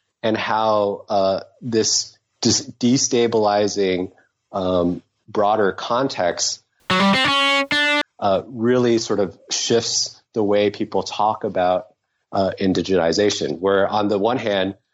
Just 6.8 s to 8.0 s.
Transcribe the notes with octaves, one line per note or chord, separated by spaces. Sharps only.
F#3
G3
C4
D4
C#4
D4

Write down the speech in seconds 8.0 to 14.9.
uh, really sort of shifts the way people talk about uh, indigenization. Where on the one hand,